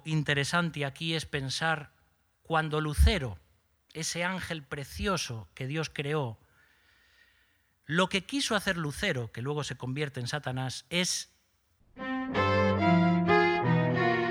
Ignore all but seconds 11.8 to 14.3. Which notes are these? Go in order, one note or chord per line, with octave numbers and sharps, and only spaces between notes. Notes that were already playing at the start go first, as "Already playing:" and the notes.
C4
G2 G3 A4 C5
F3 E4 F5
F4 G#4
B2 E3 B3 D#4
A#3 F4 F#4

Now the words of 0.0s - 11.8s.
interesante aquí es pensar cuando Lucero, ese ángel precioso que Dios creó, lo que quiso hacer Lucero, que luego se convierte en Satanás, es